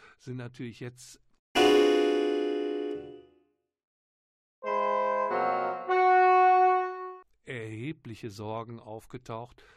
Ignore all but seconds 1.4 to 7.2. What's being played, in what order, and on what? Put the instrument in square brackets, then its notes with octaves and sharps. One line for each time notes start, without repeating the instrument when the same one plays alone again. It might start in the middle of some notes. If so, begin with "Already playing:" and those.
[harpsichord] C4 D4 F4 F#4 G#4 B4
[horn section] G#3 E4 C5
B2 F3 F#3 A#3 C4
F#4